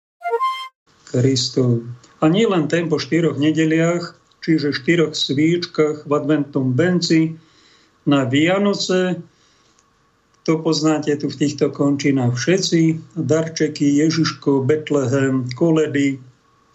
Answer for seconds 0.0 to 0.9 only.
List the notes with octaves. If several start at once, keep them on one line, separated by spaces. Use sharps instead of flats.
F5
A#4
C6